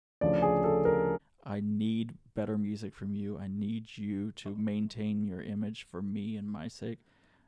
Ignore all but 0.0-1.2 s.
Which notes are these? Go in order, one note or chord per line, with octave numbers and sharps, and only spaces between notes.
D2 C#3 F3 D5
G#4
A4
A#4